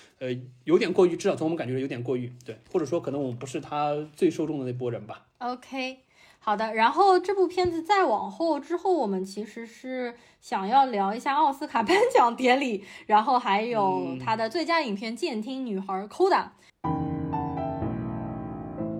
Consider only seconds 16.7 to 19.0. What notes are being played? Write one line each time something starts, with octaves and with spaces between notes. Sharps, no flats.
F#1 E2 D#3 G5 B5
F#5 A5
E5 G5
B1 A2 E3
A2 E3 C5 E5